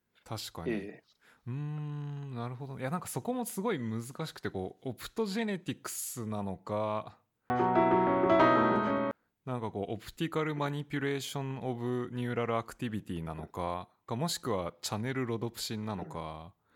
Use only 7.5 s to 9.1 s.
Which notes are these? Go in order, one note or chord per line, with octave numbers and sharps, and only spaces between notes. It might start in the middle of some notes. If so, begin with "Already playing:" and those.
Already playing: B2 F#4
F#3
F#3 E4
F#3
C#4
F#3
E4
B2 D#4
A3
G#3
C#4